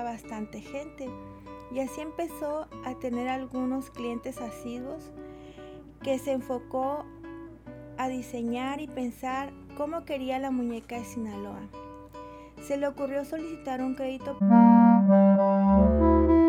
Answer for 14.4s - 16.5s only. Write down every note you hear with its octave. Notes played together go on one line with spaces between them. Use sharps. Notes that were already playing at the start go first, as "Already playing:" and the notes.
Already playing: G3
A#3
G3
G3
G3
D2
E4
E4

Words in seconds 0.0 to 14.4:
bastante gente y así empezó a tener algunos clientes asiduos que se enfocó a diseñar y pensar cómo quería la muñeca de Sinaloa. Se le ocurrió solicitar un crédito